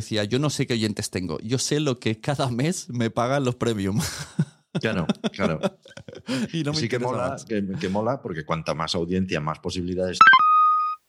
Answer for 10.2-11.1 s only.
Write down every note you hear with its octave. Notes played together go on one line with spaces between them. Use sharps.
E6
G6
C6
D#6